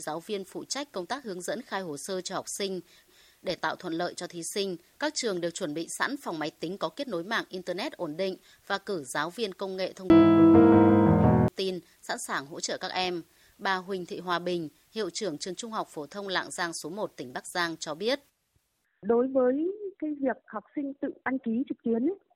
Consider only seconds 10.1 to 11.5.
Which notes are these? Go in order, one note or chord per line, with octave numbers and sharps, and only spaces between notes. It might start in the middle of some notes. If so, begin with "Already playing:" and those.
Already playing: G#2 E3 E4
E3
E3
G#2 A#3
G#2
G#2
E2
B2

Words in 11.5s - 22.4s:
tin sẵn sàng hỗ trợ các em. Bà Huỳnh Thị Hòa Bình, hiệu trưởng trường Trung học phổ thông Lạng Giang số 1 tỉnh Bắc Giang cho biết. Đối với cái việc học sinh tự đăng ký trực tuyến ấy,